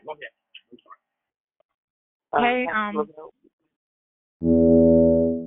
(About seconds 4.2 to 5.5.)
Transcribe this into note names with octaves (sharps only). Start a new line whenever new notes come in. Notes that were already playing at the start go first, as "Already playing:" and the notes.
E2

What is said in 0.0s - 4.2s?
Go ahead. I'm sorry. Hey, um,